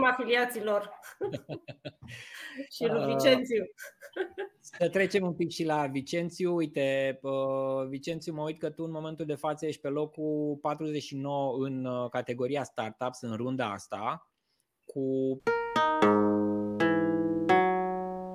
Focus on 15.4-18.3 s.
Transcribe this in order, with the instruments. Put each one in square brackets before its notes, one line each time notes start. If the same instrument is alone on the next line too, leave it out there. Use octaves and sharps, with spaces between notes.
[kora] A#4
D#4
G#2
E3
F#3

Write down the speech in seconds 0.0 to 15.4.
afiliaților și lui uh, Vicențiu. Să trecem un pic și la Vicențiu. Uite, uh, Vicențiu, mă uit că tu în momentul de față ești pe locul 49 în uh, categoria startups în runda asta cu